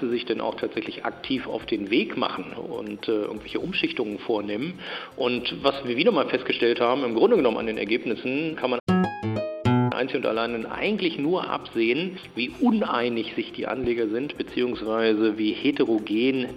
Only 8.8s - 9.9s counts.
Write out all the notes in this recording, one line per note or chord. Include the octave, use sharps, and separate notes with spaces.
F#3
G#5
A2
D#5
B2